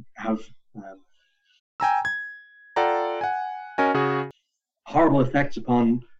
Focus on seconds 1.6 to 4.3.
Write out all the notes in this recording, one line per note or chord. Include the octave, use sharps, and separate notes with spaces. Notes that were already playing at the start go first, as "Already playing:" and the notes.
G5 G#5 A#5 E6
G#6
F4 A4 D5 F#5 G5 A#5
F#5 G#5
C#4 F#4 A#4 D#5 G#5
C#3 F#4 G#4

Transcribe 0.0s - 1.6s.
have um,